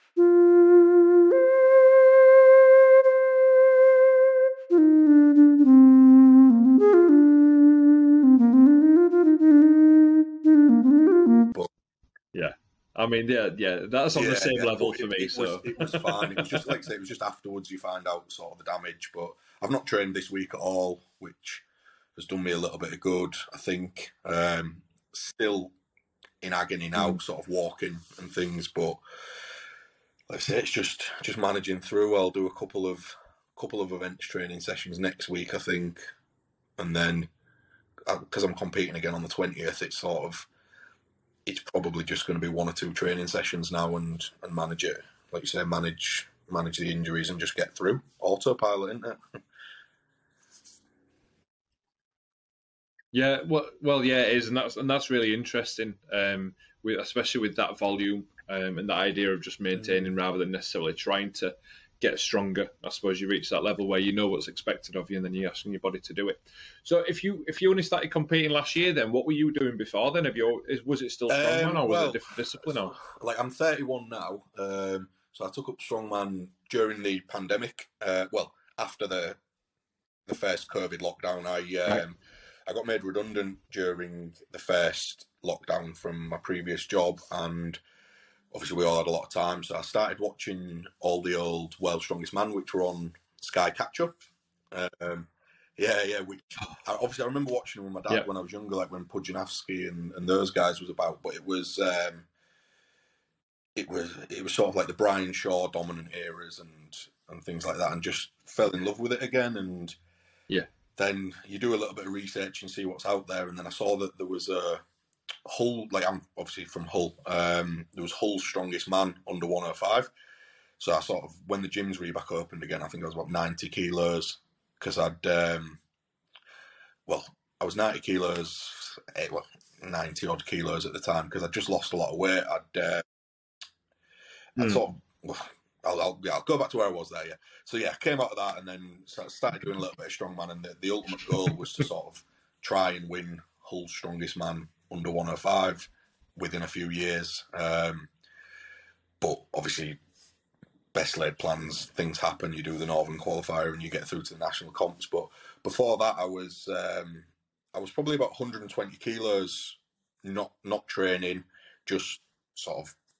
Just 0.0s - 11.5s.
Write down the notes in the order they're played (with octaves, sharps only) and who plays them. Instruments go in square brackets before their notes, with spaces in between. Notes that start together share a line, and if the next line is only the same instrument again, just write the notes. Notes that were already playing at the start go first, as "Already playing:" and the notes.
[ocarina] F4
C5
C5
F4
D#4
D4
D4
D4
C4
A#3
C4
G#4
F4
D4
C4
A#3
C4
D4
D#4
F4
F4
D#4
D#4
D4
D#4
D#4
D4
A#3
C4
D4
D#4
G4
F4
A#3